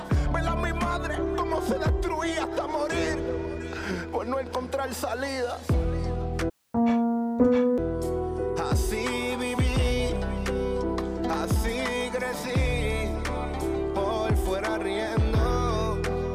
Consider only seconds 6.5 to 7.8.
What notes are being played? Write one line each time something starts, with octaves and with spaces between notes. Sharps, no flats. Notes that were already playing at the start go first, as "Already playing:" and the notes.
A#3
B3